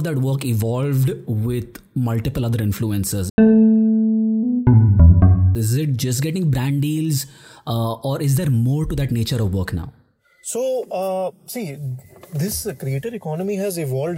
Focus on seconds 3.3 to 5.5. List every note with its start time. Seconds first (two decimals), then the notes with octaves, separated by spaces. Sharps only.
3.38 A3
4.43 B3
4.67 B2
4.73 A2
4.88 G2
4.99 E2
5.10 F#2
5.22 F#2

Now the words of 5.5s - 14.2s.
Is it just getting brand deals, uh, or is there more to that nature of work now? So, uh, see, this creator economy has evolved